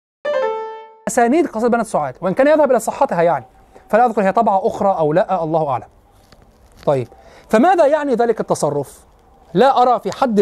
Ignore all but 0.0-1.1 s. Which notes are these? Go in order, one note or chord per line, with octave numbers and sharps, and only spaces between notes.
D5
C5
A4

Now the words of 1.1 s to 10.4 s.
أسانيد قصيدة بنات سعاد وإن كان يذهب إلى صحتها يعني. فلا أذكر هي طبعة أخرى أو لا الله أعلم. طيب. فماذا يعني ذلك التصرف؟ لا أرى في حد